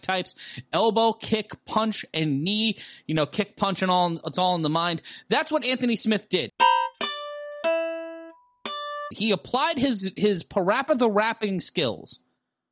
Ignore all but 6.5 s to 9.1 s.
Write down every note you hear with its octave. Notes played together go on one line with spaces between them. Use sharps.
C5 A#5 B5
D5 D6
E4
D5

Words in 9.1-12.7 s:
He applied his his parappa the rapping skills